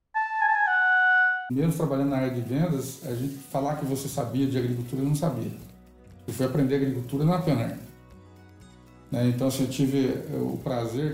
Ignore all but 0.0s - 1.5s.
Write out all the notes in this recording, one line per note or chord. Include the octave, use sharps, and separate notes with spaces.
A5
G#5
A5
G#5
F#5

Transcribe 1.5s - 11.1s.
mesmo trabalhando na área de vendas, a gente falar que você sabia de agricultura, eu não sabia. Eu fui aprender agricultura na Pioneer. Né? Então, assim, eu tive eh, o prazer